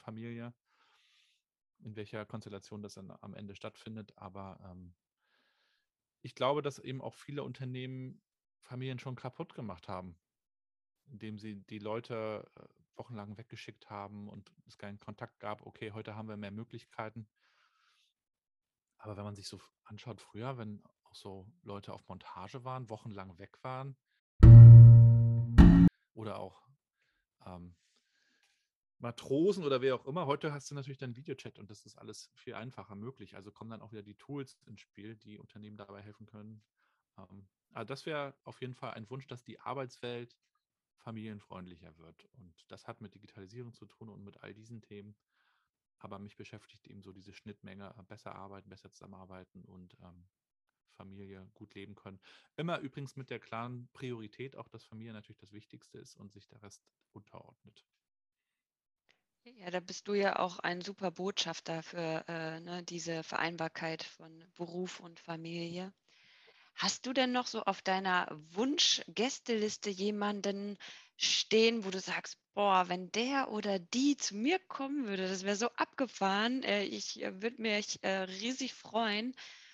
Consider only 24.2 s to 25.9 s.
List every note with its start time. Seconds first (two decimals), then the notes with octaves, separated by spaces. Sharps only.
24.43 A#2
25.58 F3 C#4